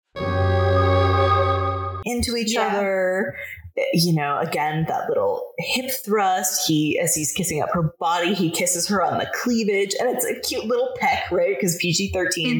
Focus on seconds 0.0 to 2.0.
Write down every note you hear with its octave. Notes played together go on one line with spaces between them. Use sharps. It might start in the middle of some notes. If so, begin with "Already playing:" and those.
F#2 C#4 G4 C#5 D#6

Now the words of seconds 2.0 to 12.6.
into each Yeah. other. You know, again, that little hip thrust. He, as he's kissing up her body, he kisses her on the cleavage, and it's a cute little peck, right? Because PG 13